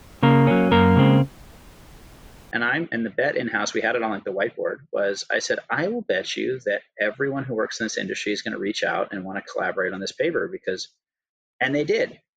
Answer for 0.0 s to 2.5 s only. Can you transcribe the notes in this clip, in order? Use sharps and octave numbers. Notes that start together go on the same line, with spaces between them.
C#3 A#3 A#4
F#3 C#4
F#2 A#3 A#4
C#3 G#3 C4